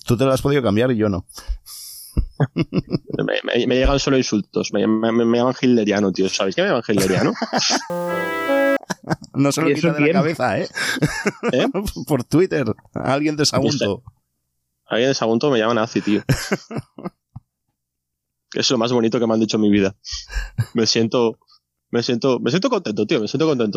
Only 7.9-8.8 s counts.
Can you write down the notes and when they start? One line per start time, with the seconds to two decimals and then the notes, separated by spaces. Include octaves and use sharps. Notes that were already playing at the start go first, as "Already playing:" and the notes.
Already playing: F3
8.09 G2 E4
8.48 C#4